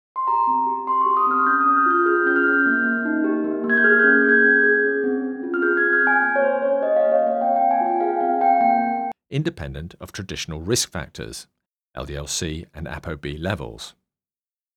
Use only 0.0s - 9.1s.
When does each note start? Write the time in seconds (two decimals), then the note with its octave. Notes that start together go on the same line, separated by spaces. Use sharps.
0.16 C6
0.27 G4 A#5
0.47 C4
0.67 G4
0.87 C4 C6
1.01 G4 C#6
1.17 D#6
1.27 C4 F6
1.46 C#4 G6
1.61 D#6
1.66 C#4
1.76 F6
1.86 F4 G6
2.06 G#4 F6
2.26 C#4 G6
2.36 F6
2.46 C#4
2.66 A#3
2.85 A#3
3.05 D#4
3.24 G4
3.44 A#3
3.64 A#3
3.70 G#6
3.77 G6
3.84 G#4 F6
3.99 C#4 G6
4.24 G#4
4.29 G#6
4.44 C#4
4.64 G#4
4.84 C#4
5.04 C4
5.24 C4
5.43 F4
5.54 F6
5.62 G#4 G6
5.77 G#6
5.83 C4
5.93 F6
6.03 C4 G#5
6.22 A#3
6.36 C#5
6.42 A#3 C5
6.62 C#4 C#5
6.82 G4 D#5
6.96 F5
7.02 A#3
7.12 C#5
7.22 A#3 F5
7.41 C4 G5
7.56 C4 G5
7.71 G#5
7.81 F4
7.86 G5
8.00 G#4 F5
8.21 C4 F5
8.40 C4 G5
8.60 A#3 G5
8.80 A#3